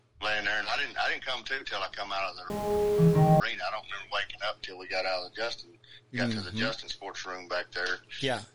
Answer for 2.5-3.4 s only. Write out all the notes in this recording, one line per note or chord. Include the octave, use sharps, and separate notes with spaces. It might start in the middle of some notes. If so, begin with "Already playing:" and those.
Already playing: G#3
E3
D#3